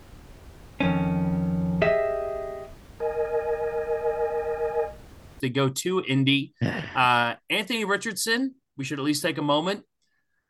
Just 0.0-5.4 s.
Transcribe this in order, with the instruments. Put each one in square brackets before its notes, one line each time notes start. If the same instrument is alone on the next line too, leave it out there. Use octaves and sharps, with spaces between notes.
[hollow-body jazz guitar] F2 D#3 C#4
G4 G#4 D#5 E5
[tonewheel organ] A#4 D#5 G#5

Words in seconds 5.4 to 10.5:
They go to Indy. Uh, Anthony Richardson, we should at least take a moment.